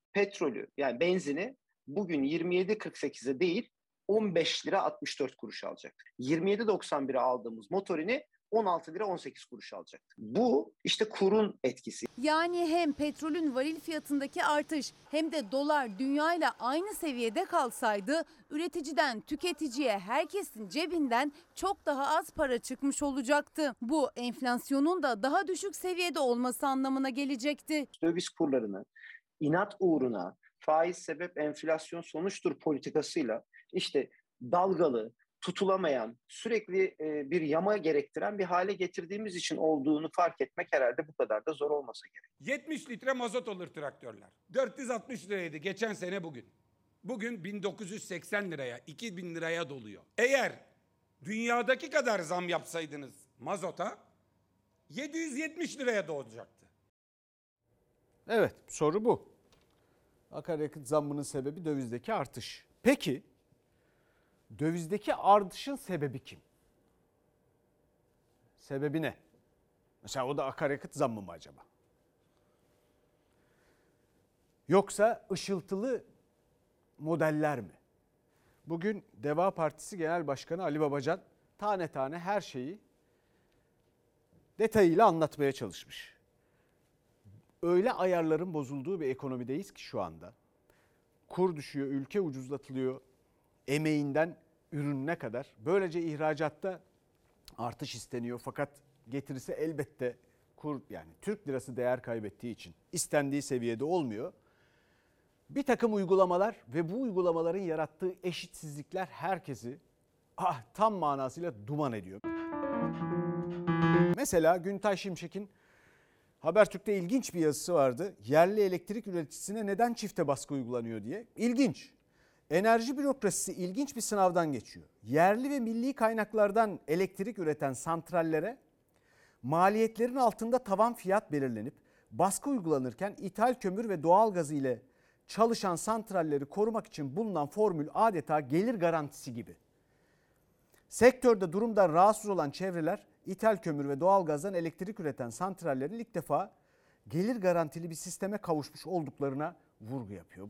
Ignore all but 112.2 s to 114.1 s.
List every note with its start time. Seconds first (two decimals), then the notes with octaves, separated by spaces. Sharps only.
112.24 E4
112.52 D4
112.63 C#4
112.72 A#3
112.81 E3
113.00 E3
113.11 F3
113.67 E3
113.82 E3
113.93 F3